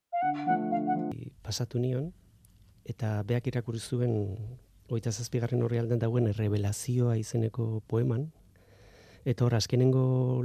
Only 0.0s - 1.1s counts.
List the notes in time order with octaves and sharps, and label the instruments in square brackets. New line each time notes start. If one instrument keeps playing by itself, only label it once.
[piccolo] F5
[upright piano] D3 [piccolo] F#5
[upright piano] F3 [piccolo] F#5
[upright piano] A3
[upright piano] D3 [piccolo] F5
[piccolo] F#5
[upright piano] F3